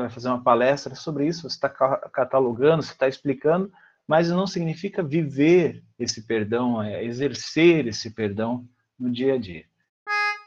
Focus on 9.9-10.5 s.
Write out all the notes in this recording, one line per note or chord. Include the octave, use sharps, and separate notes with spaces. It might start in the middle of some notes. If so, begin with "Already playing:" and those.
G#4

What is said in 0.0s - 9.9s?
vai fazer uma palestra sobre isso, você está catalogando, você está explicando, mas não significa viver esse perdão, é exercer esse perdão no dia a dia.